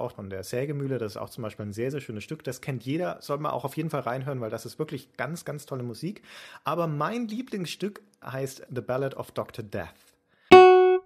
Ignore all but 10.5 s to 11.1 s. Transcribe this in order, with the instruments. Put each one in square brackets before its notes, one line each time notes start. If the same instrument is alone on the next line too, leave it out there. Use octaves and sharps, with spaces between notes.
[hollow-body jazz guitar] F#4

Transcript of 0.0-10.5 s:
auch von der Sägemühle. Das ist auch zum Beispiel ein sehr, sehr schönes Stück. Das kennt jeder. Soll man auch auf jeden Fall reinhören, weil das ist wirklich ganz, ganz tolle Musik. Aber mein Lieblingsstück heißt The Ballad of Dr. Death.